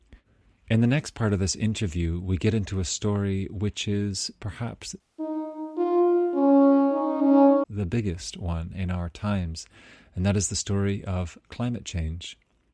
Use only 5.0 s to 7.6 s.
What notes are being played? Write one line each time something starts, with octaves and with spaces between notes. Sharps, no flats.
D#4
F4
C#4
D#4
C#4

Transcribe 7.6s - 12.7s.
the biggest one in our times, and that is the story of climate change.